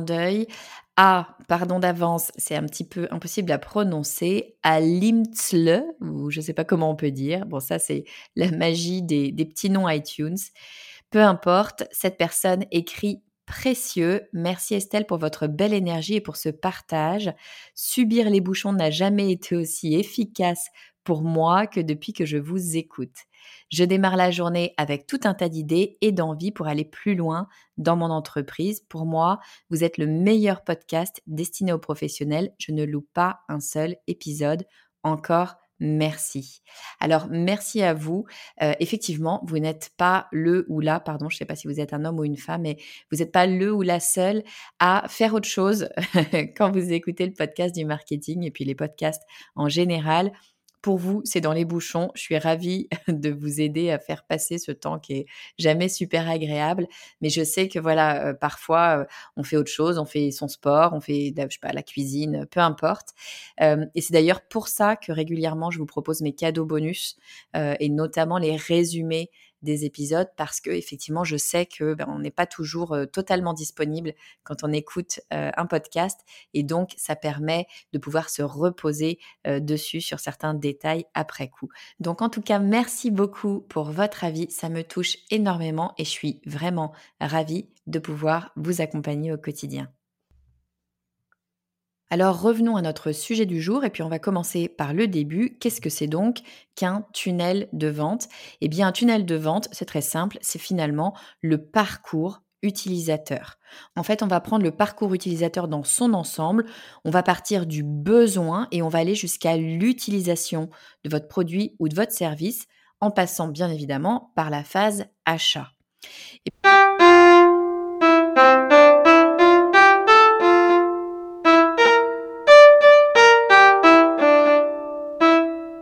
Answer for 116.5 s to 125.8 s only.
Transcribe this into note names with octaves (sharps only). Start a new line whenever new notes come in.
G4
F4
E4
C4
D4
E4
F4
G4
A4
F4
E4
A#4
D5
D5
A#4
G4
E4
D4
E4